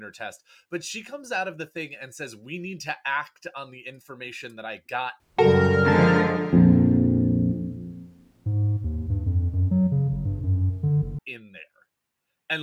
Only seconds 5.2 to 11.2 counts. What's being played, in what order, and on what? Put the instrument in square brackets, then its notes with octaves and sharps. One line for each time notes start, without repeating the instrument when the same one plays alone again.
[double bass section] F#2 C#3 G3 [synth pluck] F#4 A4 [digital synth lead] A#4
[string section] D3 F3 [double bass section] G#3 [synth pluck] A5
[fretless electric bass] A#1 F2
[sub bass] G#2
D#2
G2
F2
F#2
F#3
C#3
G1
G2
F#2
D3
F#1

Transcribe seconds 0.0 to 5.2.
her test. But she comes out of the thing and says, We need to act on the information that I got